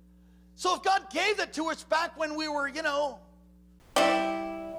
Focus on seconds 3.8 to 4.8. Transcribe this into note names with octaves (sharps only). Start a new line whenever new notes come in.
G3 E4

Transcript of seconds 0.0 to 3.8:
So if God gave that to us back when we were, you know,